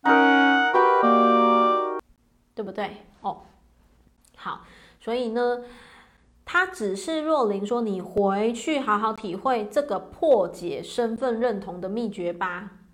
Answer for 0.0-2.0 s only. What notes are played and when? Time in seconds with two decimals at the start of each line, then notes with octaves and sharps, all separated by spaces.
0.05 C#4 D#4 A#4 F#5
0.73 F#4 G4 B4 G5
1.03 A#3 D5